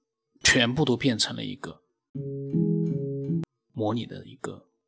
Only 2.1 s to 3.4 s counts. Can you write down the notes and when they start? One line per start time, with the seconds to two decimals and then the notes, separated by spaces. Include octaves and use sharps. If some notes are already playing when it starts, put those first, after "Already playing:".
2.15 C#3
2.53 E3 G#3
2.90 C#3
3.28 E3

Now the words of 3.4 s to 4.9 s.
模拟的一个